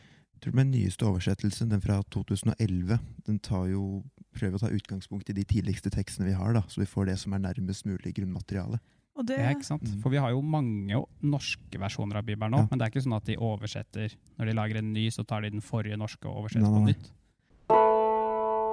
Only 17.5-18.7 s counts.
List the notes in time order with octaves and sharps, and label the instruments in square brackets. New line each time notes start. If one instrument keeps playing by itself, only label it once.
[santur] A3 B4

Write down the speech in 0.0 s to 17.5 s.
Tror Den nyeste oversettelsen, den fra 2011, den tar jo, prøver å ta utgangspunkt i de tidligste tekstene vi har, da, så vi får det som er nærmest mulig grunnmateriale. Og det, Ja, ikke sant? Mm. For vi har jo mange norske versjoner av Bibelen nå, Ja. men det er ikke sånn at de oversetter Når de lager en ny, så tar de den forrige norske og oversetter på nytt.